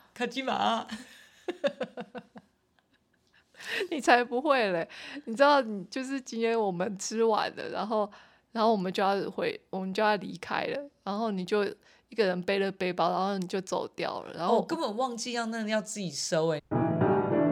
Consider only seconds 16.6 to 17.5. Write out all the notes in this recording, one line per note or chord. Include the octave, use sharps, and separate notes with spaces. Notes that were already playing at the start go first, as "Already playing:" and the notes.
B1 A2 E3
B1 B2 G3
E3 A3 D4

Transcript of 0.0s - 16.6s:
卡基玛，你才不会嘞！你知道，你就是今天我们吃完了，然后，然后我们就要回，我们就要离开了，然后你就一个人背了背包，然后你就走掉了，然后我、哦、根本忘记要那要自己收哎！